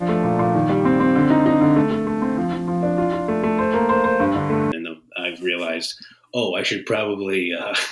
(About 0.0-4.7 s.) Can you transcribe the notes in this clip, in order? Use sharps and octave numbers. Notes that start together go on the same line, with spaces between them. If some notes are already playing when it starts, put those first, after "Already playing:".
Already playing: F3 D4
A3
A#2
A#2
D#3
G3
C4
C4
D3
D#4
D#4
D3
A3
A3
A3
C4
F3
F3
F3
D4
F4
F4
A3
A3
C5
A#3
C5
C5
G2
D3
A3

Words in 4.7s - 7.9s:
And I realized, oh, I should probably uh,